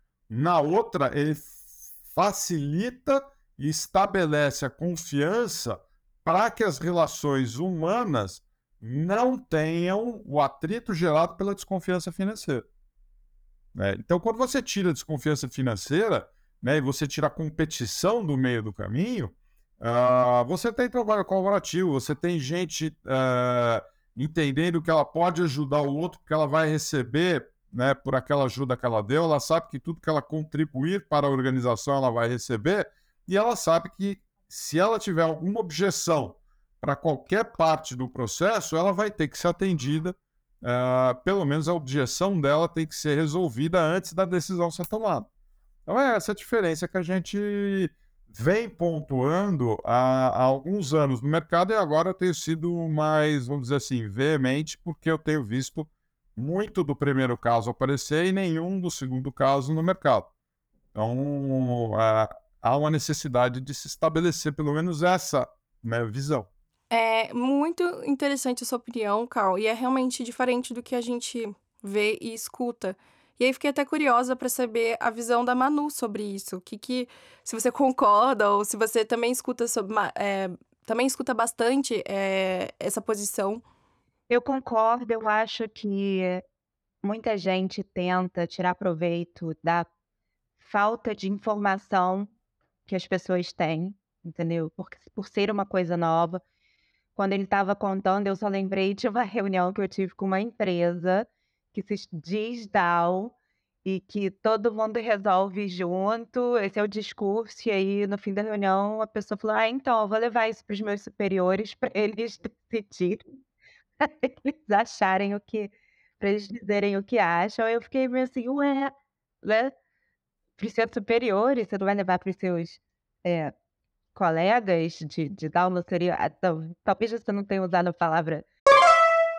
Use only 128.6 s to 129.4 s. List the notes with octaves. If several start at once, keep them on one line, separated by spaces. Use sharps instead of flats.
C#5
D6
C6
F5
E5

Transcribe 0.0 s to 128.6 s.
na outra, ele facilita e estabelece a confiança para que as relações humanas não tenham o atrito gerado pela desconfiança financeira. Né? Então, quando você tira a desconfiança financeira né, e você tira a competição do meio do caminho, uh, você tem trabalho colaborativo, você tem gente uh, entendendo que ela pode ajudar o outro, que ela vai receber né, por aquela ajuda que ela deu, ela sabe que tudo que ela contribuir para a organização ela vai receber, e ela sabe que se ela tiver alguma objeção para qualquer parte do processo, ela vai ter que ser atendida, uh, pelo menos a objeção dela tem que ser resolvida antes da decisão ser tomada. Então é essa diferença que a gente vem pontuando há, há alguns anos no mercado e agora eu tenho sido mais, vamos dizer assim, veemente, porque eu tenho visto muito do primeiro caso aparecer e nenhum do segundo caso no mercado. Então, é, há uma necessidade de se estabelecer pelo menos essa né, visão. É muito interessante a sua opinião, Carl, e é realmente diferente do que a gente vê e escuta. E aí fiquei até curiosa para saber a visão da Manu sobre isso. O que, que se você concorda ou se você também escuta sobre, é, também escuta bastante é, essa posição. Eu concordo. Eu acho que muita gente tenta tirar proveito da falta de informação que as pessoas têm, entendeu? Por, por ser uma coisa nova. Quando ele estava contando, eu só lembrei de uma reunião que eu tive com uma empresa que se diz DAO e que todo mundo resolve junto. Esse é o discurso. E aí, no fim da reunião, a pessoa falou: Ah, então, eu vou levar isso para os meus superiores para eles decidirem, eles acharem o que, para eles dizerem o que acham. Eu fiquei meio assim, ué, né? Para os seus superiores, você não vai levar para os seus é, colegas de, de dar uma seria. Talvez você não tenha usado a palavra